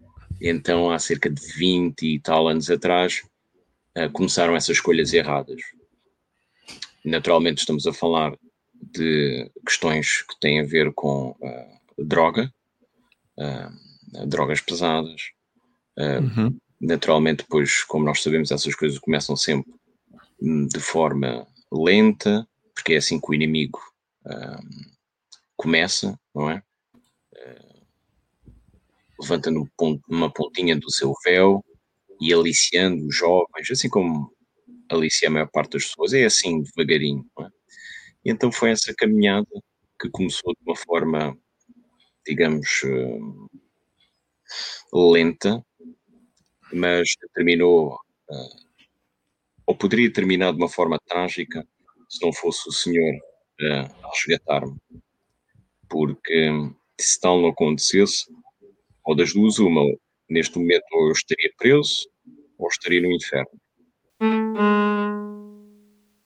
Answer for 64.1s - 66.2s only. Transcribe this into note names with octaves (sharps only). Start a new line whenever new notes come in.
A3
G#3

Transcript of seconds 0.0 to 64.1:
então há cerca de 20 e tal anos atrás uh, começaram essas escolhas erradas. Naturalmente, estamos a falar de questões que têm a ver com uh, droga, uh, drogas pesadas. Uhum. Naturalmente, pois, como nós sabemos, essas coisas começam sempre hum, de forma lenta, porque é assim que o inimigo começa, não é? levantando uma pontinha do seu véu e aliciando os jovens, assim como alicia a maior parte das pessoas, é assim devagarinho. É? E então foi essa caminhada que começou de uma forma, digamos, uh, lenta, mas terminou, uh, ou poderia terminar de uma forma trágica se não fosse o Senhor uh, a resgatar-me. Porque se tal não acontecesse, ou das duas, uma, neste momento ou eu estaria preso ou estaria no inferno.